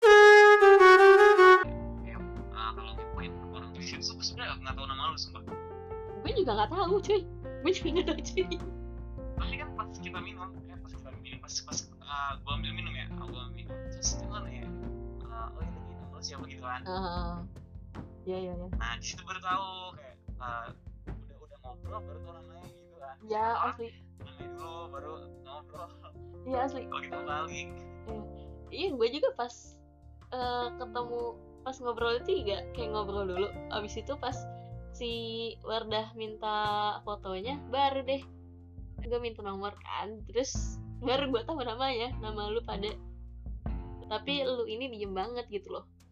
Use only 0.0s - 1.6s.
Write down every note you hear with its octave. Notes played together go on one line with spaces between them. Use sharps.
A#4
G#4
G4
F#4
G4
G#4
F#4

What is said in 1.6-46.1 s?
Ya kayak ah, kalau ngepoin orang di situ sebenarnya nggak tahu nama lu sumpah. Gue juga nggak tahu cuy. Gue juga nggak tahu cuy. Tapi kan pas kita minum ya pas kita minum pas pas ah, gua ambil minum ya. Ah, gua ambil minum. Terus kan ya ah, oh itu gitu lo siapa gitu kan? Ya ya ya nah di situ baru tahu kayak ah, udah udah ngobrol baru tahu namanya. gitu kan ya asli. namanya dulu baru ngobrol iya asli. Kalau kita balik iya. Gue juga pas eh, ketemu pas ngobrol itu juga kayak ngobrol dulu. Abis itu pas si Wardah minta fotonya baru deh. Gue minta nomor kan. Terus baru gue tahu namanya nama lu pada. Tapi lu ini diem banget gitu loh.